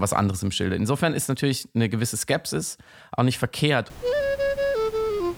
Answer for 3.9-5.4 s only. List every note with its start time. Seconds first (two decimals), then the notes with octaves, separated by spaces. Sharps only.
4.02 B4
4.13 D5
4.20 C#5
4.38 C#5
4.57 C#5
4.75 A4
4.92 A4
5.10 G#4
5.20 F4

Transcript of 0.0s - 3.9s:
was anderes im Schilde? Insofern ist natürlich eine gewisse Skepsis auch nicht verkehrt.